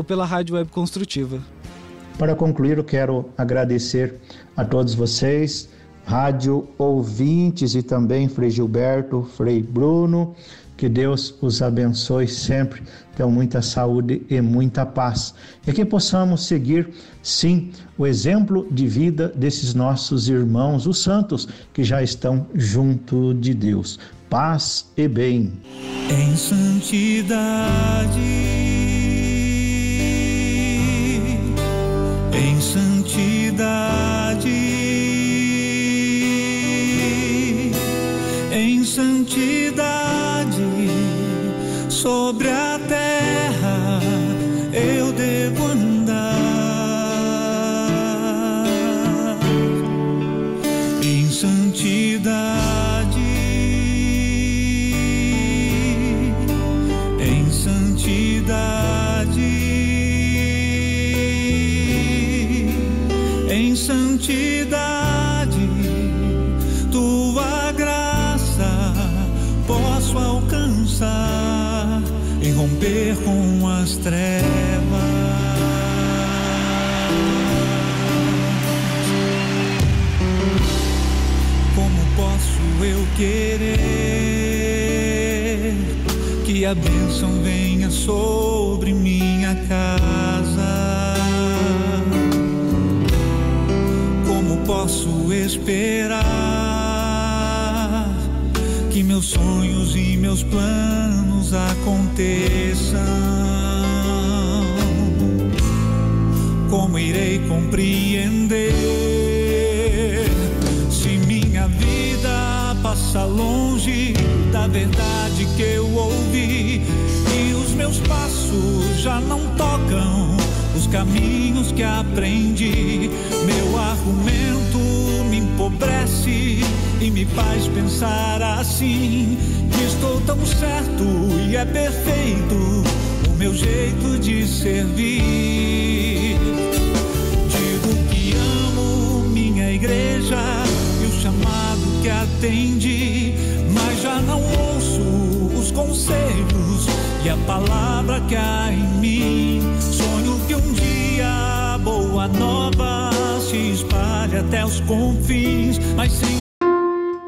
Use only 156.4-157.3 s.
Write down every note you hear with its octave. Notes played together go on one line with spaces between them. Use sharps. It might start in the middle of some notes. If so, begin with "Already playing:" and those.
F4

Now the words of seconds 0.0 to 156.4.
pela rádio web construtiva. Para concluir, eu quero agradecer a todos vocês, rádio ouvintes e também Frei Gilberto, Frei Bruno, que Deus os abençoe sempre, tenham muita saúde e muita paz. E que possamos seguir, sim, o exemplo de vida desses nossos irmãos, os santos, que já estão junto de Deus. Paz e bem. Em santidade, em santidade, santidade sobre a terra eu devo andar romper com as trevas. Como posso eu querer que a bênção venha sobre minha casa? Como posso esperar que meus sonhos e meus planos aconteçam. Como irei compreender se minha vida passa longe da verdade que eu ouvi e os meus passos já não tocam os caminhos que aprendi? Meu argumento empobrece e me faz pensar assim estou tão certo e é perfeito o meu jeito de servir. Digo que amo minha igreja e o chamado que atendi, mas já não ouço os conselhos e a palavra que há em mim. Sonho que um dia boa nova se espalhe até os confins, mas sem